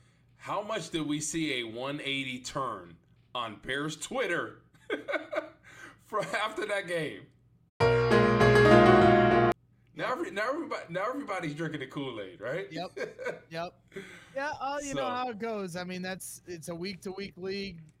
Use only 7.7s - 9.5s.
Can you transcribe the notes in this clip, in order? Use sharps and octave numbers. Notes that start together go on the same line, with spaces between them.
B1 A#4
A#2 G#3 G#4
B1 G#4
G#4
D#4
A#2 G#3 F4
F#4
B1 F4
A#2 G#3 F4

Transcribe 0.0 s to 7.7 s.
how much did we see a 180 turn on Bears Twitter for after that game?